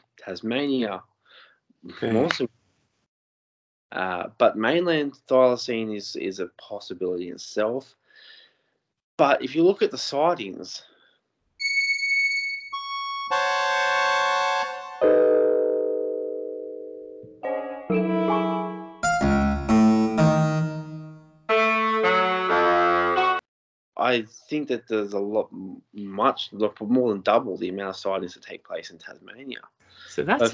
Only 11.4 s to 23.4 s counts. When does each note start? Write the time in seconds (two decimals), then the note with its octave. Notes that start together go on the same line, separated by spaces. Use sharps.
11.60 C#7
12.73 C#6
13.31 C5 C#5 F#5 A5
15.02 D#4 G4 A4 B4 C5 D#5
17.43 C#4 D4 G#4 C5 D#5 F#5
17.90 F#3 E4 A4 A#4 D7 E7
18.28 G#4 G#5 C#6
19.03 F5
19.21 C#2
19.69 A2
20.18 D#3
21.50 A3
22.04 F#3
22.49 F2
23.16 F#4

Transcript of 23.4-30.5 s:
I think that there's a lot, much, more than double the amount of sightings that take place in Tasmania. So that's